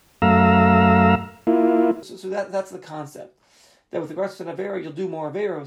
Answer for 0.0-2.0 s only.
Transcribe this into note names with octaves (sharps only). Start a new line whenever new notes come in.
F#2 A3 F5 A#5 E6
A#3 E4 F4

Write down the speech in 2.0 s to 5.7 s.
So, so, that that's the concept. That with regards to an avera, you'll do more averos.